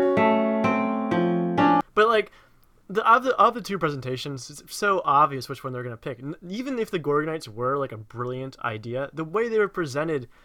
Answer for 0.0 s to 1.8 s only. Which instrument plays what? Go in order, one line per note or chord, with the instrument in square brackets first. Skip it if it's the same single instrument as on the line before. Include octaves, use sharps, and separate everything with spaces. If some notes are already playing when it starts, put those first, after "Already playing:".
Already playing: [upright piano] C#4 [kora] F#4
[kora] A3
C4
F3
[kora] C#4 [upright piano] D4